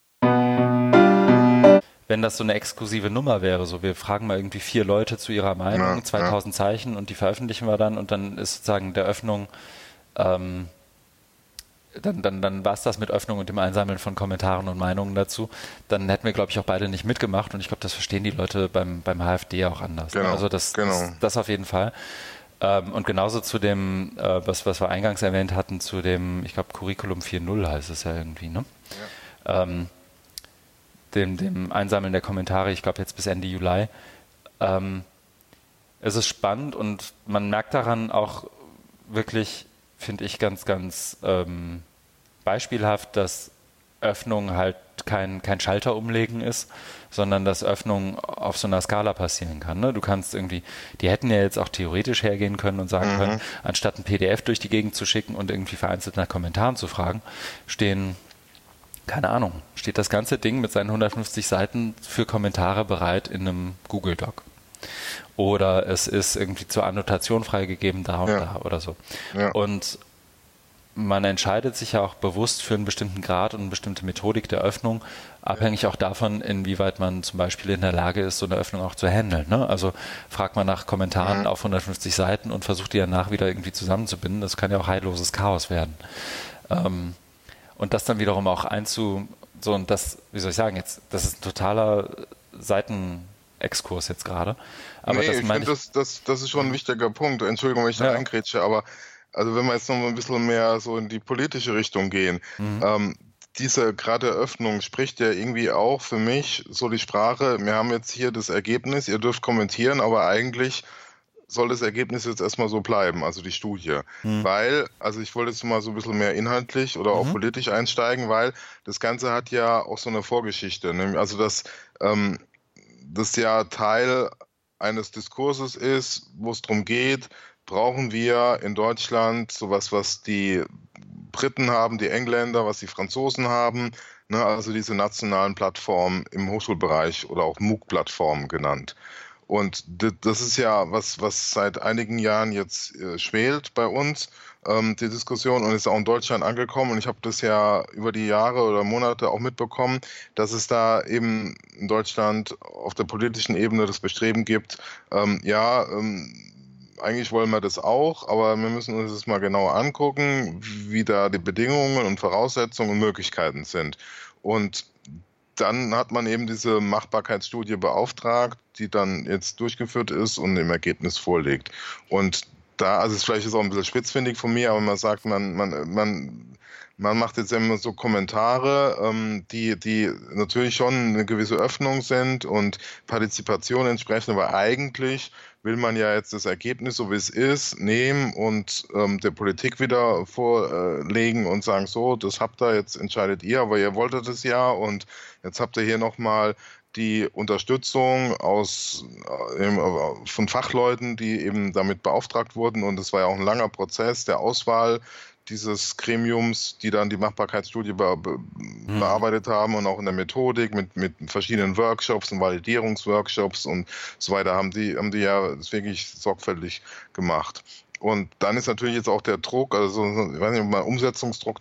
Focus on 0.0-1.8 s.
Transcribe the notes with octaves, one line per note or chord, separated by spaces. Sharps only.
B2 B3
B2
G3 D4 F4
B2
G3 D4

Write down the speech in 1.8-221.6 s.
wenn das so eine exklusive Nummer wäre, so wir fragen mal irgendwie vier Leute zu ihrer Meinung, ja, 2000 ja. Zeichen und die veröffentlichen wir dann und dann ist sozusagen der Öffnung ähm, dann, dann, dann war es das mit Öffnung und dem Einsammeln von Kommentaren und Meinungen dazu. Dann hätten wir, glaube ich, auch beide nicht mitgemacht und ich glaube, das verstehen die Leute beim, beim HFD auch anders. Genau, also das, genau. das, das auf jeden Fall. Ähm, und genauso zu dem, äh, was, was wir eingangs erwähnt hatten, zu dem, ich glaube, Curriculum 4.0 heißt es ja irgendwie, ne? Ja. Ähm, dem, dem Einsammeln der Kommentare, ich glaube jetzt bis Ende Juli. Ähm, es ist spannend und man merkt daran auch wirklich, finde ich, ganz, ganz ähm, beispielhaft, dass Öffnung halt kein, kein Schalter umlegen ist, sondern dass Öffnung auf so einer Skala passieren kann. Ne? Du kannst irgendwie, die hätten ja jetzt auch theoretisch hergehen können und sagen mhm. können, anstatt ein PDF durch die Gegend zu schicken und irgendwie vereinzelt nach Kommentaren zu fragen, stehen, keine Ahnung, steht das ganze Ding mit seinen 150 Seiten für Kommentare bereit in einem Google Doc. Oder es ist irgendwie zur Annotation freigegeben da und ja. da oder so. Ja. Und man entscheidet sich ja auch bewusst für einen bestimmten Grad und eine bestimmte Methodik der Öffnung, abhängig auch davon, inwieweit man zum Beispiel in der Lage ist, so eine Öffnung auch zu handeln. Ne? Also fragt man nach Kommentaren mhm. auf 150 Seiten und versucht die danach wieder irgendwie zusammenzubinden. Das kann ja auch heilloses Chaos werden. Ähm, und das dann wiederum auch einzu, so und das, wie soll ich sagen, jetzt, das ist ein totaler Seitenexkurs jetzt gerade. Aber nee, das ich finde, das, das, das ist schon ein wichtiger Punkt. Entschuldigung, wenn ich da ja. eingrätsche, aber also wenn wir jetzt noch ein bisschen mehr so in die politische Richtung gehen, mhm. ähm, diese gerade Öffnung spricht ja irgendwie auch für mich so die Sprache, wir haben jetzt hier das Ergebnis, ihr dürft kommentieren, aber eigentlich soll das Ergebnis jetzt erstmal so bleiben, also die Studie. Mhm. Weil, also ich wollte jetzt mal so ein bisschen mehr inhaltlich oder auch mhm. politisch einsteigen, weil das Ganze hat ja auch so eine Vorgeschichte. Also das, ähm, das ja Teil eines Diskurses ist, wo es darum geht, brauchen wir in Deutschland sowas, was die Briten haben, die Engländer, was die Franzosen haben, ne, also diese nationalen Plattformen im Hochschulbereich oder auch MOOC-Plattformen genannt. Und das ist ja was, was seit einigen Jahren jetzt äh, schwelt bei uns, ähm, die Diskussion, und ist auch in Deutschland angekommen. Und ich habe das ja über die Jahre oder Monate auch mitbekommen, dass es da eben in Deutschland auf der politischen Ebene das Bestreben gibt, ähm, ja, ähm, eigentlich wollen wir das auch, aber wir müssen uns das mal genauer angucken, wie da die Bedingungen und Voraussetzungen und Möglichkeiten sind. Und dann hat man eben diese Machbarkeitsstudie beauftragt, die dann jetzt durchgeführt ist und im Ergebnis vorliegt. Und da, also es vielleicht ist auch ein bisschen spitzfindig von mir, aber man sagt, man, man, man man macht jetzt immer so Kommentare, ähm, die, die natürlich schon eine gewisse Öffnung sind und Partizipation entsprechen, aber eigentlich will man ja jetzt das Ergebnis, so wie es ist, nehmen und ähm, der Politik wieder vorlegen und sagen, so, das habt ihr, jetzt entscheidet ihr, aber ihr wolltet es ja und jetzt habt ihr hier nochmal die Unterstützung aus, äh, von Fachleuten, die eben damit beauftragt wurden und es war ja auch ein langer Prozess der Auswahl dieses Gremiums, die dann die Machbarkeitsstudie be be mhm. bearbeitet haben und auch in der Methodik mit, mit verschiedenen Workshops und Validierungsworkshops und so weiter haben die, haben die ja das wirklich sorgfältig gemacht. Und dann ist natürlich jetzt auch der Druck, also ich weiß nicht, ob man Umsetzungsdruck